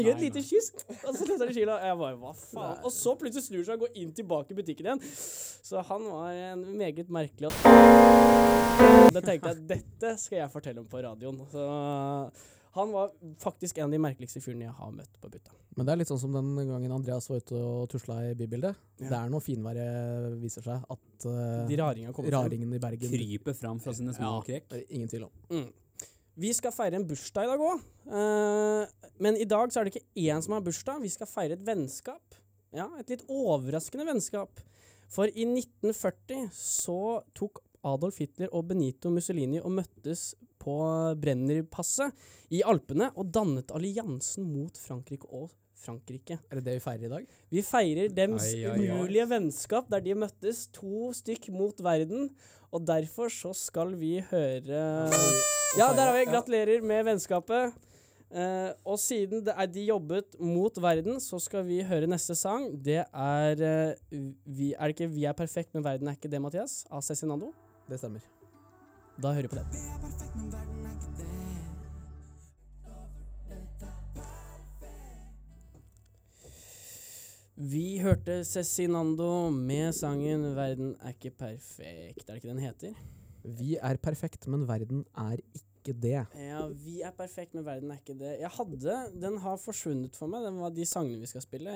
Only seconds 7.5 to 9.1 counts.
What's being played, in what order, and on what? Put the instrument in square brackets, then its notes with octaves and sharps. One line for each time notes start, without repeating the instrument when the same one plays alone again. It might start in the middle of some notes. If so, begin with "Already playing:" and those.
[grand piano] A#3 C4 [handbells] G#4 B4 D5 F5 G#5
[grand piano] A3 B3 [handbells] G4 C5 F5 A5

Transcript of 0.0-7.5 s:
gir et lite kyss, og så setter han i hylla. Jeg bare, hva faen? Og så plutselig snur seg og går inn tilbake i butikken igjen. Så han var en meget merkelig,